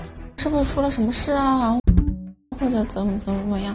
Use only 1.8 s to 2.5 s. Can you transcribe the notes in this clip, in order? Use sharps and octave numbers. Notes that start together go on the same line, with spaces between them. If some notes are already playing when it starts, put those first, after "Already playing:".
F3
D4
F#3